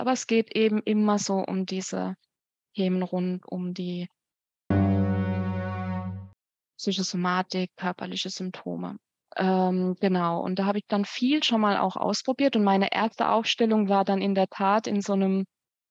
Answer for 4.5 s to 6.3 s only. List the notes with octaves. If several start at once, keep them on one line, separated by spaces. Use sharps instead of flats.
G2 F#3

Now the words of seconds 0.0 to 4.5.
Aber es geht eben immer so um diese Themen rund um die